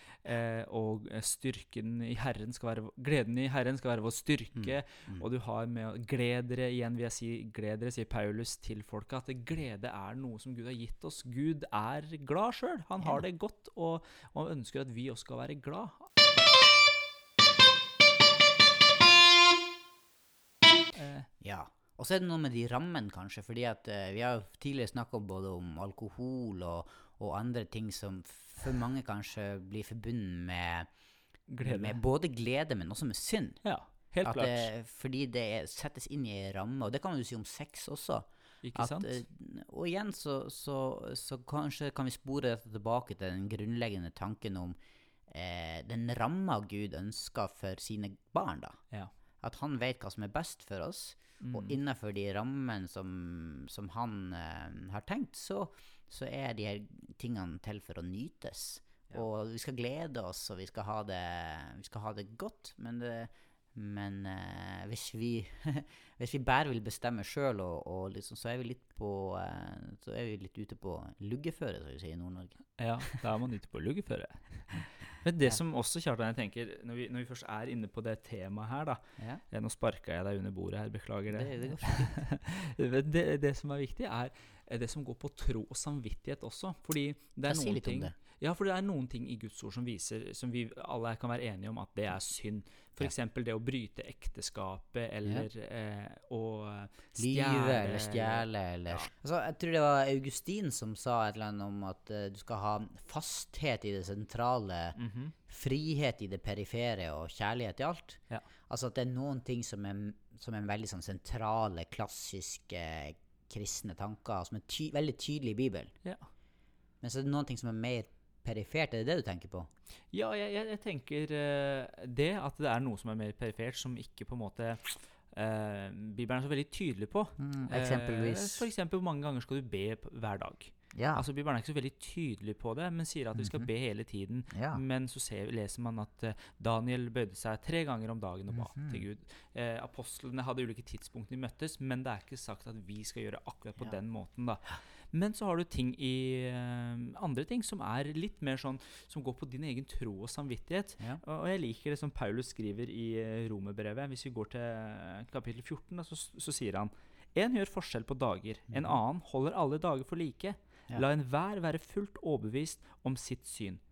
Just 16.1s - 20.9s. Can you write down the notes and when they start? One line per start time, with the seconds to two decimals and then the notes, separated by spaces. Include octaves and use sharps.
16.18 D5
16.38 E5
16.47 D5
16.53 C5
16.62 D5
17.40 D5
17.60 C5
18.01 D5
18.21 D5
18.41 D5
18.60 D5
18.82 D5
19.01 F4
20.63 E4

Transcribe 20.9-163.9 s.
Eh, Ja. Og så er det noe med de rammene, kanskje. fordi at eh, vi har tidligere snakka både om alkohol og, og andre ting som for mange kanskje blir forbundet med, glede. med både glede, men også med synd. ja, helt At klart. det, fordi det settes inn i ei ramme. Og det kan man jo si om sex også. Ikke sant? eh, og igjen så, så, så kanskje kan vi spore dette tilbake til den grunnleggende tanken om eh, den ramma Gud ønsker for sine barn. da. ja. At han vet hva som er best for oss, Mm. og innenfor de rammene som, som han eh, har tenkt, så, så er de her tingene til for å nytes. Og vi skal glede oss, og vi skal ha det, vi skal ha det godt, men, det, men eh, hvis, vi, hvis vi bare vil bestemme sjøl, liksom, så eh, Så er vi litt ute på luggeføre, som vi sier i Nord-Norge. Ja, da er man ute på luggeføre. Men det som også, Kjartan, jeg tenker, når vi, når vi først er inne på det temaet her, da Ja, eh, Nå sparka jeg deg under bordet her, beklager det. det, det. Det, det som er viktig, er er det som går på tro og samvittighet også. Fordi det er Ja, si noen ting det. Ja, for det er noen ting i Guds ord som viser, som vi alle kan være enige om at det er synd. F.eks. eksempel det å bryte ekteskapet, eller eh, å Lyve eller stjele eller altså, Jeg tror det var Augustin som sa et eller annet om at uh, du skal ha fasthet i det sentrale, Mhm. frihet i det perifere og kjærlighet i alt. Ja. Altså at det er noen ting som er, som er veldig sånn sentrale, klassiske kristne tanker, som er ty veldig tydelig i Bibelen. Ja. Men så er det noen ting som er mer perifert. Er det det du tenker på? Ja, jeg, jeg, jeg tenker uh, det, at det er noe som er mer perifert, som ikke på en måte uh, Bibelen er så veldig tydelig på. Mm, eksempelvis. Uh, for eksempel hvor mange ganger skal du be hver dag? Ja. Altså Bibelen er ikke så veldig tydelig på det, men sier at vi skal be hele tiden. Ja. Men så ser, leser man at uh, Daniel bøyde seg tre ganger om dagen og ba til Gud. Uh, apostlene hadde ulike tidspunkt de møttes, men det er ikke sagt at vi skal gjøre akkurat på Ja. den måten. da. Men så har du ting i eh, andre ting som er litt mer sånn som går på din egen tro og samvittighet. Ja. Og jeg liker det som Paulus skriver i eh, Romerbrevet. Hvis vi går til eh, kapittel 14, da, så, så sier han En gjør forskjell på dager, en annen holder alle dager for like. Ja. La enhver være fullt overbevist om sitt syn.